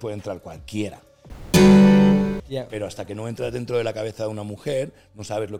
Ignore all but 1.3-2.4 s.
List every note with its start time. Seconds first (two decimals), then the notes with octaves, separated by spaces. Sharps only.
1.54 D3 F#3 G3 A4 B4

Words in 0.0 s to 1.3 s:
puede entrar cualquiera.